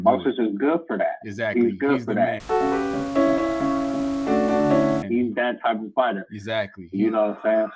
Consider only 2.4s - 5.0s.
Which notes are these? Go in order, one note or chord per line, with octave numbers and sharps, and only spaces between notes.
F#4 A4
C#3
G4 B4
C#3
C#4 E4
C#3
C#4 E4
C#3
C#3
A3 D4 F#4
D4 F#4
D3
C#4 E4